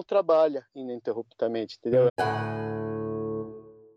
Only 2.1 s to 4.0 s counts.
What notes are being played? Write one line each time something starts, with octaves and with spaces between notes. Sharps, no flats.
D2 A2 F#5 G#5